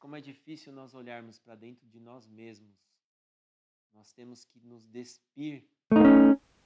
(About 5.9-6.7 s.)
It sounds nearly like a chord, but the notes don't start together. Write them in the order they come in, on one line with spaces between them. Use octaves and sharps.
A3 D#4 A#3 C#4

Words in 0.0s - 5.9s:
como é difícil nós olharmos para dentro de nós mesmos. Nós temos que nos despir